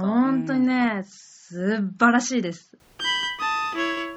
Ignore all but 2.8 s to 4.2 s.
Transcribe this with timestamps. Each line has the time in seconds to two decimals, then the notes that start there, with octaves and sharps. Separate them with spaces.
3.00 B5 G6
3.39 A5 D#6
3.75 E4 C#5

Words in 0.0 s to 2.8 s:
本当にね、素晴らしいです。